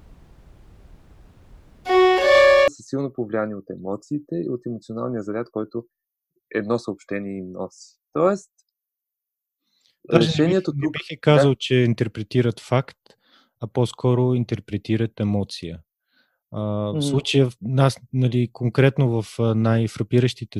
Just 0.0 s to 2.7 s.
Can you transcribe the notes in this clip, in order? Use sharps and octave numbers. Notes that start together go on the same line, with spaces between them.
F#4
C#5 D5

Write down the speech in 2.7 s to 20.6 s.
са силно повлияни от емоциите и от емоционалния заряд, който едно съобщение им носи. Тоест, Даже решението не бих, не бих е казал, да? че интерпретират факт, а по-скоро интерпретират емоция. в случая, нас, нали, конкретно в най-фрапиращите